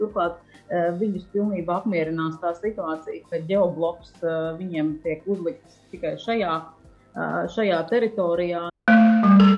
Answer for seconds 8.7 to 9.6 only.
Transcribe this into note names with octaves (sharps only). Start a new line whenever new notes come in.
A3
G3
A4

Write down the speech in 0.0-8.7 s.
Turklāt eh, viņus pilnībā apmierinās tā situācija, ka geobloks eh, viņiem tiek uzlikts tikai šajā šajā teritorijā.